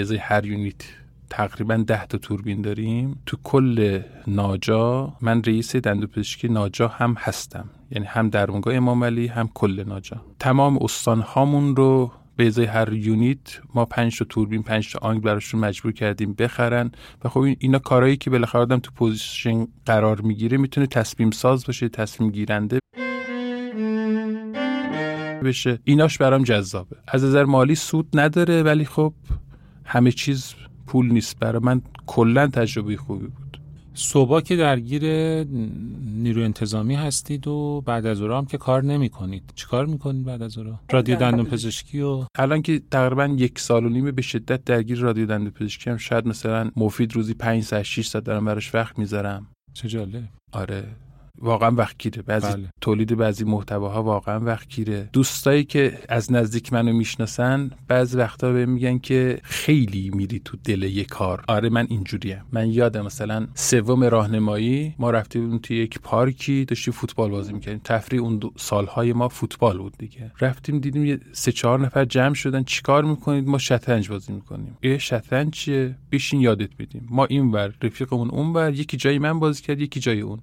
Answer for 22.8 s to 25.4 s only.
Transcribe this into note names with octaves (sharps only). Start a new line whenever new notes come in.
B3 C5
B3
A3
C4 D4
D#3 A#4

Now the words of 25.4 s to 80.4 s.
بشه. ایناش برام جذابه. از نظر مالی سود نداره ولی خب همه چیز پول نیست. برای من کلا تجربه خوبی بود. صبح که درگیر نیرو انتظامی هستید و بعد از هم که کار نمی کنید چیکار می‌کنید بعد از اون رادیو دندون پزشکی و الان که تقریبا یک سال و نیمه به شدت درگیر رادیو دندون پزشکی هم شاید مثلا مفید روزی 5 ساعت 6 ساعت دارم براش وقت می‌ذارم. چه جالب. آره. واقعا وقت بعضی بله. تولید بعضی محتواها واقعا وقت دوستایی که از نزدیک منو می‌شناسن بعضی وقتا به میگن که خیلی میری تو دل یه کار. آره من اینجوریم. من یادم مثلا سوم راهنمایی ما رفتیم توی یک پارکی داشتیم فوتبال بازی می‌کردیم. تفریح اون سالهای ما فوتبال بود دیگه. رفتیم دیدیم یه سه چهار نفر جمع شدن. چیکار می‌کنید؟ ما شطرنج بازی می‌کنیم. یه شطرنج چیه؟ بشین یادت بدیم. ما این ور رفیقمون اون ور یکی جای من بازی کرد یکی جای اون.